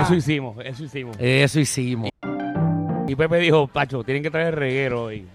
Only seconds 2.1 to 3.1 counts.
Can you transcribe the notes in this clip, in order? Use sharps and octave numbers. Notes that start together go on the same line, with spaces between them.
C3 G3 D4 F5
G5
G2 E3 G3 D4
D3 F3 A#3